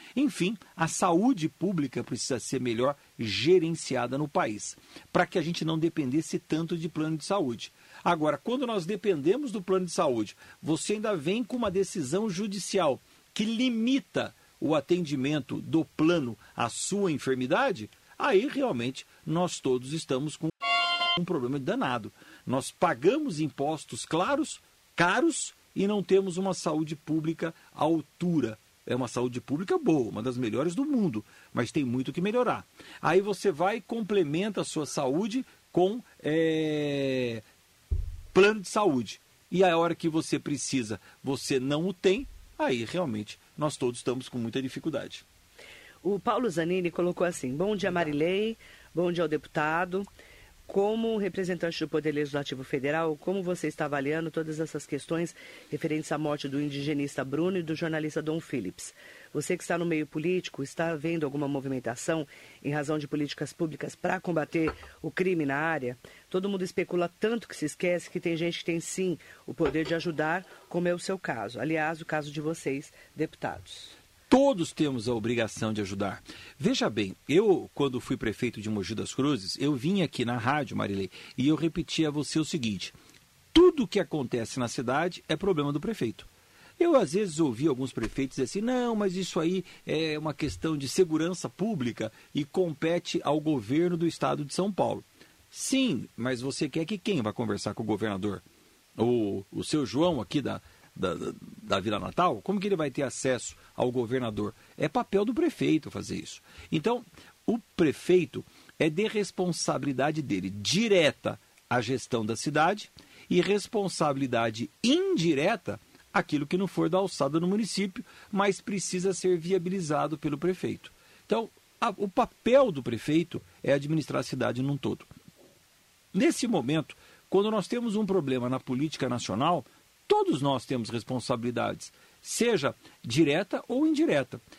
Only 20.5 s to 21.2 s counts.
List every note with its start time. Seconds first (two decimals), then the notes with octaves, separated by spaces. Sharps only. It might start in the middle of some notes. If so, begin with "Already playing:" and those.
20.62 F5 C#6
20.81 C6
20.99 C6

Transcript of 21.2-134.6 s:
um problema danado. Nós pagamos impostos claros, caros, e não temos uma saúde pública à altura. É uma saúde pública boa, uma das melhores do mundo, mas tem muito que melhorar. Aí você vai e complementa a sua saúde com é, plano de saúde. E a hora que você precisa, você não o tem, aí realmente nós todos estamos com muita dificuldade. O Paulo Zanini colocou assim: Bom dia, Marilei. Bom dia ao deputado. Como representante do Poder Legislativo Federal, como você está avaliando todas essas questões referentes à morte do indigenista Bruno e do jornalista Dom Phillips? Você que está no meio político, está vendo alguma movimentação em razão de políticas públicas para combater o crime na área? Todo mundo especula tanto que se esquece que tem gente que tem sim o poder de ajudar, como é o seu caso. Aliás, o caso de vocês, deputados. Todos temos a obrigação de ajudar. Veja bem, eu, quando fui prefeito de Mogi das Cruzes, eu vim aqui na rádio, Marilei, e eu repeti a você o seguinte: tudo que acontece na cidade é problema do prefeito. Eu, às vezes, ouvi alguns prefeitos dizer assim: não, mas isso aí é uma questão de segurança pública e compete ao governo do estado de São Paulo. Sim, mas você quer que quem vai conversar com o governador? O, o seu João aqui da, da, da Vila Natal, como que ele vai ter acesso ao governador? É papel do prefeito fazer isso. Então, o prefeito é de responsabilidade dele direta a gestão da cidade e responsabilidade indireta aquilo que não for da alçada no município, mas precisa ser viabilizado pelo prefeito. Então, a, o papel do prefeito é administrar a cidade num todo. Nesse momento, quando nós temos um problema na política nacional, Todos nós temos responsabilidades, seja direta ou indireta.